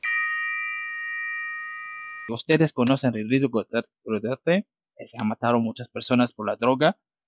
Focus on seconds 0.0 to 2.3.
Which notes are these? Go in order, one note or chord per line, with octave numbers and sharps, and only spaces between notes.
D#6 A#6 B6 D7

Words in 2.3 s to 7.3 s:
ustedes conocen a Rodrigo Duterte, se mataron muchas personas por la droga